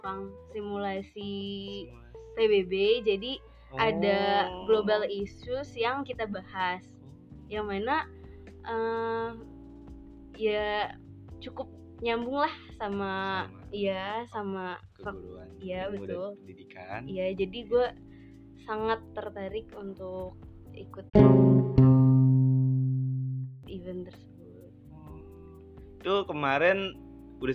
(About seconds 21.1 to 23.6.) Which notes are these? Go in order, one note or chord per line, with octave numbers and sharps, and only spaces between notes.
C3 F#3 G#3
C3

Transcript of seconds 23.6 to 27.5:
event tersebut. Oh. Itu kemarin udah